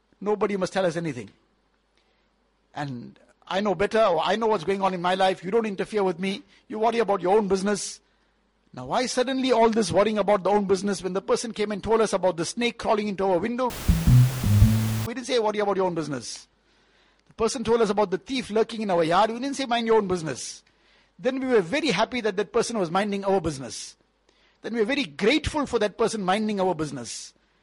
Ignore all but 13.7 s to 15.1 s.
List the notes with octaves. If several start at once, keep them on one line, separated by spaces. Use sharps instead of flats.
E3
B2
G#2
A2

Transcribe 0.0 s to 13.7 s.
nobody must tell us anything. And I know better, or I know what's going on in my life. You don't interfere with me. You worry about your own business. Now, why suddenly all this worrying about the own business when the person came and told us about the snake crawling into our window?